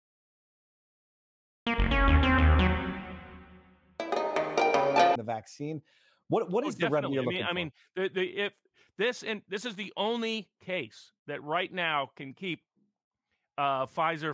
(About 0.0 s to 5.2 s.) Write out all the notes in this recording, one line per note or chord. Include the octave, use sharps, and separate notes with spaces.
A#3
F#1
C#4
D#2
C4
D#2
F#3
E4
D#4 G#4
D#3
A#4 B4 G5
C#3
F3 A#4 A5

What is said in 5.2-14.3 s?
the vaccine. What what oh, the remedy you're looking I mean, for? I mean, the, the, if this and this is the only case that right now can keep uh, Pfizer